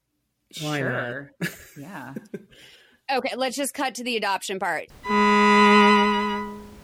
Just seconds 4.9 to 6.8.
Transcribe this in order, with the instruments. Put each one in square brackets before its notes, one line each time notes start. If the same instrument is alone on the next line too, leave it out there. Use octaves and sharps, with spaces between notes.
[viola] G#3 B5